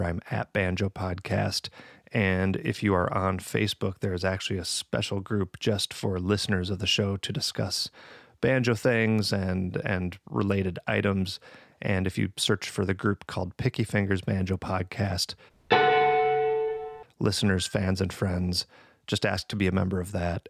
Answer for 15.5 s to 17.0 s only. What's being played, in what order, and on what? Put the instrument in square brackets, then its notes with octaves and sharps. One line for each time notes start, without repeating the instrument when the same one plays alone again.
[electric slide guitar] A4 F#5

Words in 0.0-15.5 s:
I'm at Banjo Podcast. And if you are on Facebook, there's actually a special group just for listeners of the show to discuss banjo things and and related items. And if you search for the group called Picky Fingers Banjo Podcast,